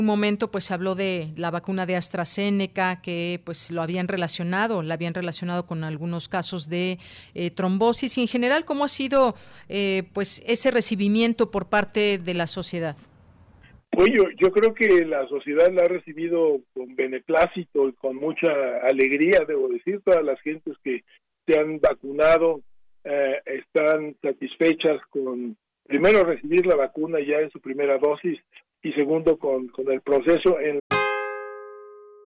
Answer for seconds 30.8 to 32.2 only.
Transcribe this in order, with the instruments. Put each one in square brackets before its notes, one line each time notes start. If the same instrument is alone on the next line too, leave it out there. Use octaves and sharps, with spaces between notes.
[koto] G#4 C5